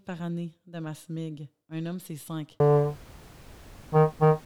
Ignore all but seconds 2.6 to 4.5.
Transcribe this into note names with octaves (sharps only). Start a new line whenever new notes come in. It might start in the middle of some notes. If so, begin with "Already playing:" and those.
Already playing: D3
D#3
D#3